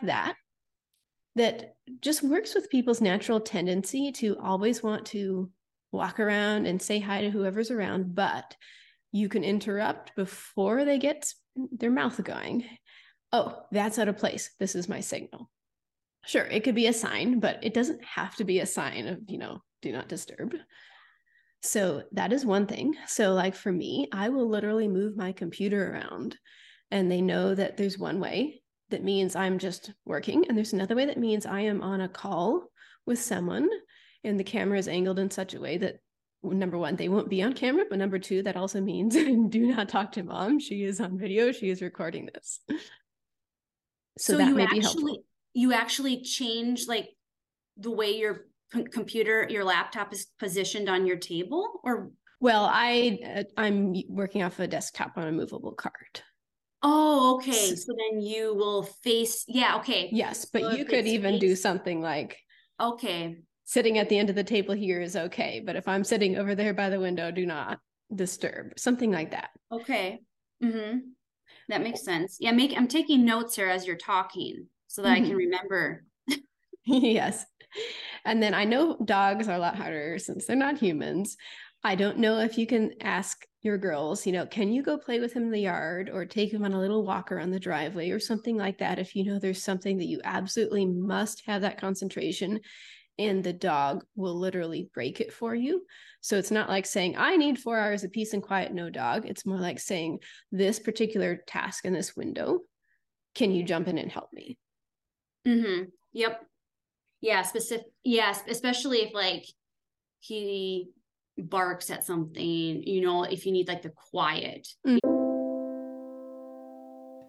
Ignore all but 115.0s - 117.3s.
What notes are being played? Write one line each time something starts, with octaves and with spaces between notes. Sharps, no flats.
C4 E4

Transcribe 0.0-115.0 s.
that that just works with people's natural tendency to always want to walk around and say hi to whoever's around but you can interrupt before they get their mouth going. Oh that's out of place. This is my signal. Sure it could be a sign but it doesn't have to be a sign of you know do not disturb so that is one thing. So, like for me, I will literally move my computer around and they know that there's one way that means I'm just working, and there's another way that means I am on a call with someone and the camera is angled in such a way that number one, they won't be on camera, but number two, that also means do not talk to mom. She is on video, she is recording this. So, so that may actually, be helpful. You actually change like the way you're computer, your laptop is positioned on your table or? Well, I uh, I'm working off a desktop on a movable cart. Oh, okay. So then you will face, yeah, okay. Yes, but so you could even face... do something like, okay, sitting at the end of the table here is okay, but if I'm sitting over there by the window, do not disturb. Something like that. Okay. Mm-hmm. That makes sense. Yeah, make. I'm taking notes here as you're talking so that mm-hmm. I can mm-hmm. remember. yes. And then I know dogs are a lot harder since they're not humans. I don't know if you can ask your girls, you know, can you go play with him in the yard or take him on a little walk around the driveway or something like that if you know there's something that you absolutely must have that concentration and the dog will literally break it for you. So it's not like saying, I need four hours of peace and quiet, no dog. It's more like saying, this particular task in this window, can you jump in and help me? Mm-hmm. Yep. Yeah. Specific. Yes. Especially if like he barks at something, you know, if you need like the quiet. Mhm.